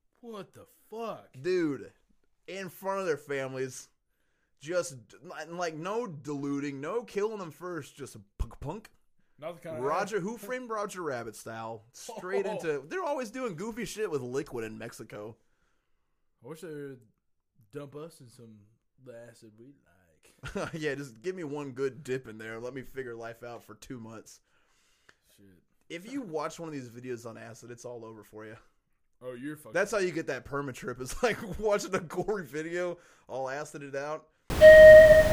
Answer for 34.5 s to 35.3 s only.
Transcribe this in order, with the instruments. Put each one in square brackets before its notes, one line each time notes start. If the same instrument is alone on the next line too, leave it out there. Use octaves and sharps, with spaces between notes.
[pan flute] D#5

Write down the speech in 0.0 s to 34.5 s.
What the fuck? Dude, in front of their families. Just like no diluting, no killing them first, just punk punk. Not the kind of Roger, who framed Roger Rabbit style, straight Oh. into. They're always doing goofy shit with liquid in Mexico. I wish they would dump us in some the acid we like. yeah, just give me one good dip in there. Let me figure life out for two months. Shit. If you watch one of these videos on acid, it's all over for you. Oh, you're fucking. That's how you get that perma trip. It's like watching a gory video, all acided out.